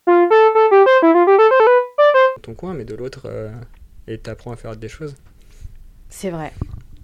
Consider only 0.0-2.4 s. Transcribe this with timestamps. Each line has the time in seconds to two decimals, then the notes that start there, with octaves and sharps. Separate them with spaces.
0.07 F4
0.30 A4
0.55 A4
0.71 G4
0.86 C5
1.02 E4
1.14 F4
1.27 G4
1.39 A4
1.51 C5
1.60 A4
1.67 B4
1.98 D5
2.14 C5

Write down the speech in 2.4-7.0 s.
ton coin, mais de l'autre, euh, et t'apprends à faire des choses. c'est vrai.